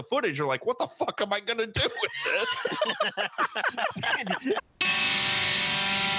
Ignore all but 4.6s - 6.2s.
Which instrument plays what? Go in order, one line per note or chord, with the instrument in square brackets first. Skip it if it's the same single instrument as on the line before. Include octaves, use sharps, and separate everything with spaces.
[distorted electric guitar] G3 F#4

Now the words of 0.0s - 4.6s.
of footage. Are like what the fuck am i gonna do with this? And,